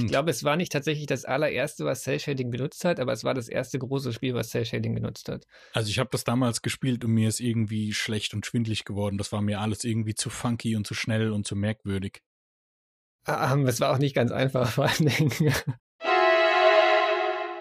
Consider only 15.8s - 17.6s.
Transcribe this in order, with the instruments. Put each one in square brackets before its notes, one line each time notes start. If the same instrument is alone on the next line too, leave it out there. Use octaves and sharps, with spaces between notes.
[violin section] F4 F#4 G#4 E5